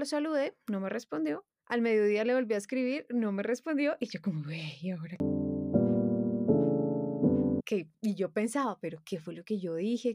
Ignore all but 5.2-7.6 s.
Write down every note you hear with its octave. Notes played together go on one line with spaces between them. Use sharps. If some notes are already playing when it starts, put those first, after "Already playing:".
Already playing: F2 D3 G3
A#2 G3 B3
C#3 E3 A3 D4
F2 D3 G3 B3